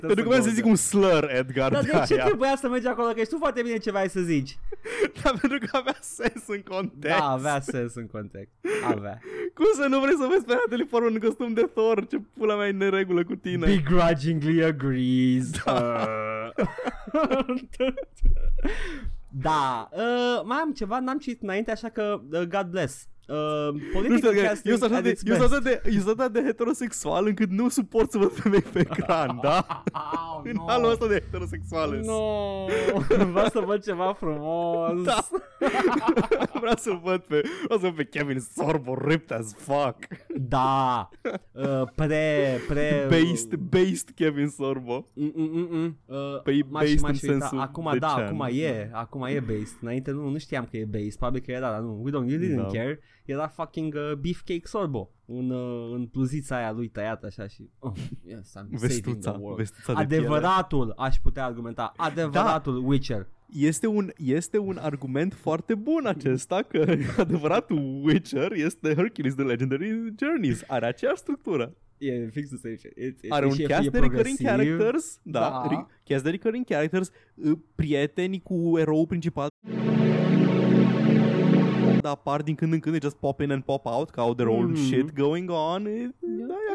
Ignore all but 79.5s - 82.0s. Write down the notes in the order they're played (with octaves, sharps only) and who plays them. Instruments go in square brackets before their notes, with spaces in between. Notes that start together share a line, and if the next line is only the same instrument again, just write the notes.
[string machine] C3 D#3 F#3 A3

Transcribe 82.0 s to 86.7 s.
dar apar din când în când, they just pop in and pop out, că au their own Mhm. shit going on. E, da, e